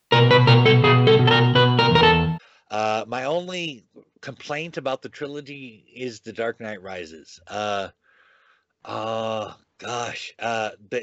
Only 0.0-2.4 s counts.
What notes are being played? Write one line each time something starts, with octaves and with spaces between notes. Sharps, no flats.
B2 A#4
B4
B2 A#4
A4
B2 G#4
A4
B2
A4
A#4
B2 B4
A#4
E2 A#4
A4